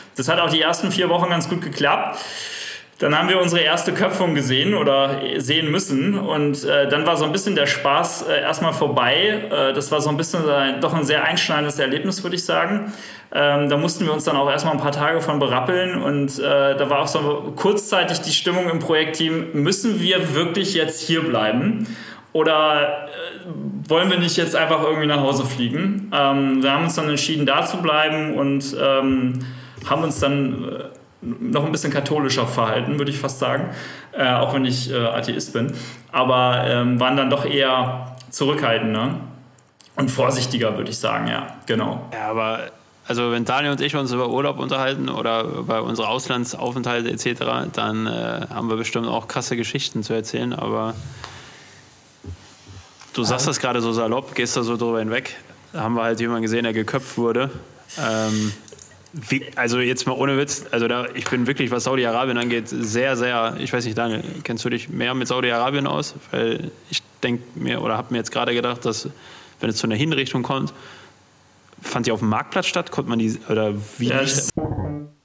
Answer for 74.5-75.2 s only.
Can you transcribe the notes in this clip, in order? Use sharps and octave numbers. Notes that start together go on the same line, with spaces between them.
D#3
A2
G#2
F#2
D3